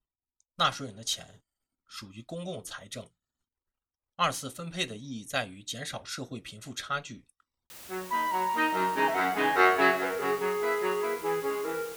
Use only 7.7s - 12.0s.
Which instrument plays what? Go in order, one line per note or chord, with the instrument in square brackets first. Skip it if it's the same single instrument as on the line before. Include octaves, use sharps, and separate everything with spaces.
[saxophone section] F#3
[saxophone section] A#3 D#4 [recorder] B5
[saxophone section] F#3 [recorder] A#5
[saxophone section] A#3 D#4
F#2
C#3 E3 G#3 D#4
[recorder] E5
[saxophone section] F#2 [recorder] F#5
[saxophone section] C#3 E3 G#3 D#4 [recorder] G#5
[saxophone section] F#2 [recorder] F#5
[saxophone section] C#3 F#3 [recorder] E5
[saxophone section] F#2 [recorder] B4
[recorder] A#4
[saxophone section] C#3 F#3 [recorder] G#4
[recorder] G#4
[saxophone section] F#3 [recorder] G#4
[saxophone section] A#3 E4 B4 E5
F#3
A#3 E4 B4 E5
[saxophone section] E3 [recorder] G#4
[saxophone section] G#3 C#4 [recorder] G#4
[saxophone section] E3 [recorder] A#4